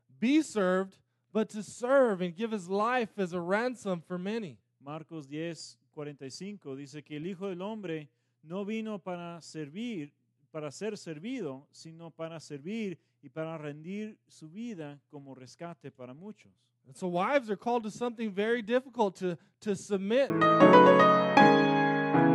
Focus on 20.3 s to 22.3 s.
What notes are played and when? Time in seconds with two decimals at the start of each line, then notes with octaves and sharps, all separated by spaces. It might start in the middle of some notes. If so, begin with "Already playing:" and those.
Already playing: A2 E3 G#3 D#4
20.41 D#5
20.60 C#3 F#3 A3 D#4 C#5
20.73 B4
20.86 C#5
20.99 D#5
21.37 D#3 G#3 C#4 G#5
22.14 C#3 E3 B3